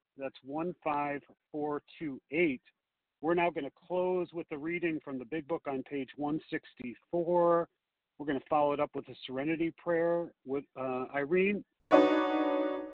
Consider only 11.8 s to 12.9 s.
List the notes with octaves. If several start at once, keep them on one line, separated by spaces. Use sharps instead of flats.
D4 D#4 F#4 B4 C#5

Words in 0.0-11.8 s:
That's 15428. We're now going to close with the reading from the Big Book on page 164. We're going to follow it up with a serenity prayer. With uh, Irene,